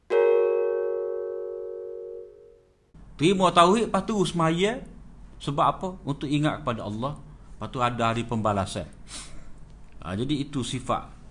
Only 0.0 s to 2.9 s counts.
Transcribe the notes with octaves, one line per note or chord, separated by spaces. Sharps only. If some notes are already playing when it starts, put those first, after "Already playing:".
F#4 G#4 A#4 C#5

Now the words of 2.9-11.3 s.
Terima tauhid lepas tu semaya sebab apa? Untuk ingat kepada Allah. Lepas tu ada hari pembalasan. Ha, jadi itu sifat